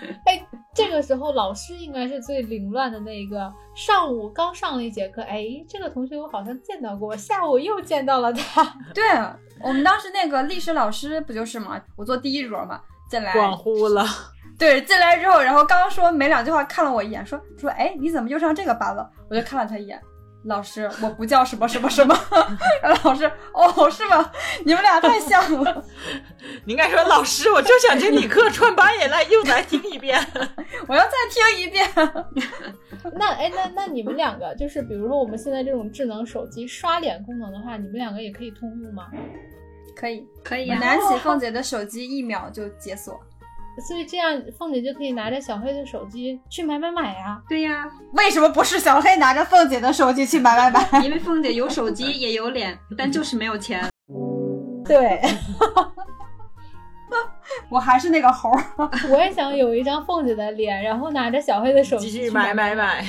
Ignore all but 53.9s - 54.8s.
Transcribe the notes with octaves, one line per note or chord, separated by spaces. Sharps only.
C#3 G3 B3
B3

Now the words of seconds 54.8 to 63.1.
对，我还是那个猴儿。我也想有一张凤姐的脸，然后拿着小黑的手机去买买买。